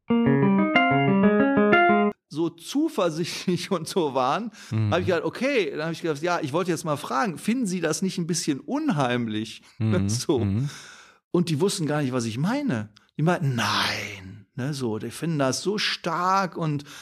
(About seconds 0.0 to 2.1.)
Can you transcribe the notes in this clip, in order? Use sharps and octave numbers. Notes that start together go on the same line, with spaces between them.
A#3
C#3
G3
D#4
C4 F5
C#3
G3
G#3
C#4
G#3
F4 F5
G#3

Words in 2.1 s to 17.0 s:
so zuversichtlich und so waren, Mhm. habe ich gedacht, okay, dann habe ich gedacht, ja, ich wollte jetzt mal fragen, finden Sie das nicht ein bisschen unheimlich? Mhm. so. Mhm. Und die wussten gar nicht, was ich meine. Die meinten, nein, ne, so, die finden das so stark und